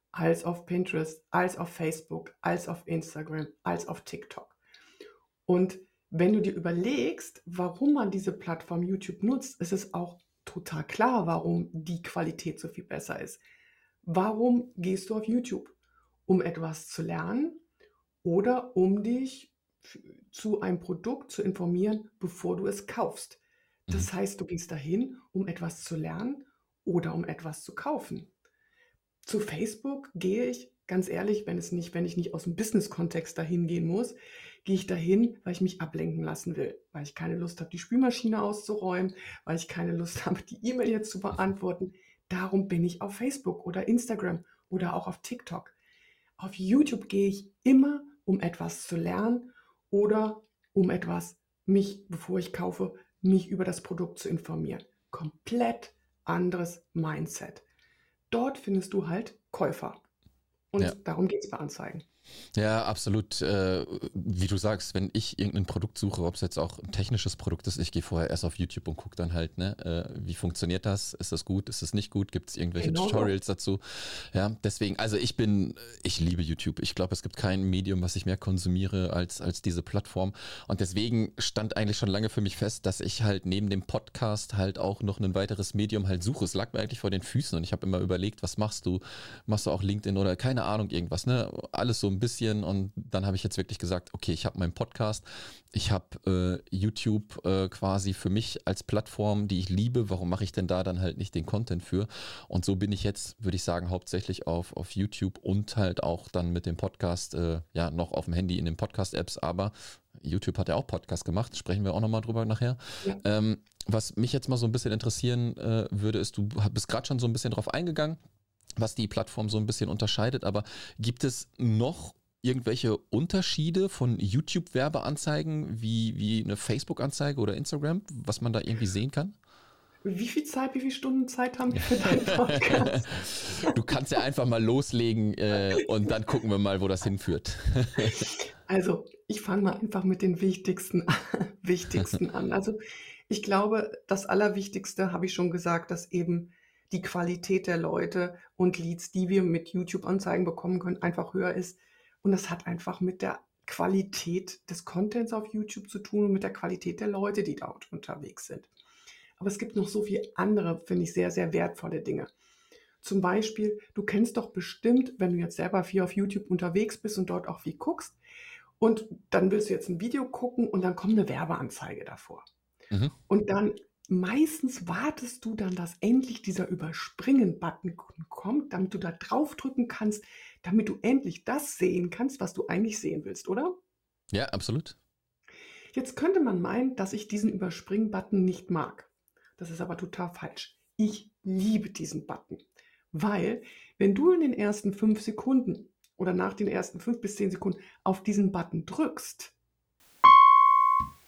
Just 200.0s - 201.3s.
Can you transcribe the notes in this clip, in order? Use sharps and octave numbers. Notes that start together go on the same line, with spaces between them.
C6 C#6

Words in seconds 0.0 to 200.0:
als auf Pinterest, als auf Facebook, als auf Instagram, als auf TikTok. Und wenn du dir überlegst, warum man diese Plattform YouTube nutzt, ist es auch total klar, warum die Qualität so viel besser ist. Warum gehst du auf YouTube? Um etwas zu lernen oder um dich zu einem Produkt zu informieren, bevor du es kaufst. Das mhm. heißt, du gehst dahin, um etwas zu lernen oder um etwas zu kaufen. Zu Facebook gehe ich, ganz ehrlich, wenn es nicht, wenn ich nicht aus dem Business-Kontext dahin gehen muss, gehe ich dahin, weil ich mich ablenken lassen will, weil ich keine Lust habe, die Spülmaschine auszuräumen, weil ich keine Lust habe, die E-Mail jetzt zu beantworten. Darum bin ich auf Facebook oder Instagram oder auch auf TikTok. Auf YouTube gehe ich immer, um etwas zu lernen oder um etwas, mich, bevor ich kaufe, mich über das Produkt zu informieren. Komplett anderes Mindset. Dort findest du halt Käufer. Und ja. darum geht es bei Anzeigen. Ja, absolut. Äh, wie du sagst, wenn ich irgendein Produkt suche, ob es jetzt auch ein technisches Produkt ist, ich gehe vorher erst auf YouTube und gucke dann halt, ne, äh, wie funktioniert das? Ist das gut? Ist das nicht gut? Gibt es irgendwelche genau. Tutorials dazu? Ja, deswegen, also ich bin, ich liebe YouTube. Ich glaube, es gibt kein Medium, was ich mehr konsumiere als, als diese Plattform. Und deswegen stand eigentlich schon lange für mich fest, dass ich halt neben dem Podcast halt auch noch ein weiteres Medium halt suche. Es lag mir eigentlich vor den Füßen und ich habe immer überlegt, was machst du? Machst du auch LinkedIn oder keine Ahnung, irgendwas, ne? Alles so ein bisschen und dann habe ich jetzt wirklich gesagt, okay, ich habe meinen Podcast, ich habe äh, YouTube äh, quasi für mich als Plattform, die ich liebe. Warum mache ich denn da dann halt nicht den Content für? Und so bin ich jetzt, würde ich sagen, hauptsächlich auf, auf YouTube und halt auch dann mit dem Podcast, äh, ja, noch auf dem Handy in den Podcast-Apps, aber YouTube hat ja auch Podcast gemacht, sprechen wir auch nochmal drüber nachher. Ja. Ähm, was mich jetzt mal so ein bisschen interessieren äh, würde, ist, du bist gerade schon so ein bisschen drauf eingegangen was die Plattform so ein bisschen unterscheidet. Aber gibt es noch irgendwelche Unterschiede von YouTube-Werbeanzeigen wie, wie eine Facebook-Anzeige oder Instagram, was man da irgendwie sehen kann? Wie viel Zeit, wie viele Stunden Zeit haben wir für deinen Podcast? du kannst ja einfach mal loslegen äh, und dann gucken wir mal, wo das hinführt. also, ich fange mal einfach mit den wichtigsten, wichtigsten an. Also, ich glaube, das Allerwichtigste habe ich schon gesagt, dass eben die Qualität der Leute und Leads, die wir mit YouTube-Anzeigen bekommen können, einfach höher ist. Und das hat einfach mit der Qualität des Contents auf YouTube zu tun und mit der Qualität der Leute, die dort unterwegs sind. Aber es gibt noch so viele andere, finde ich, sehr, sehr wertvolle Dinge. Zum Beispiel, du kennst doch bestimmt, wenn du jetzt selber viel auf YouTube unterwegs bist und dort auch viel guckst, und dann willst du jetzt ein Video gucken und dann kommt eine Werbeanzeige davor. Mhm. Und dann meistens wartest du dann, dass endlich dieser Überspringen-Button kommt, damit du da draufdrücken kannst, damit du endlich das sehen kannst, was du eigentlich sehen willst, oder? Ja, absolut. Jetzt könnte man meinen, dass ich diesen Überspringen-Button nicht mag. Das ist aber total falsch. Ich liebe diesen Button, weil wenn du in den ersten fünf Sekunden oder nach den ersten fünf bis zehn Sekunden auf diesen Button drückst,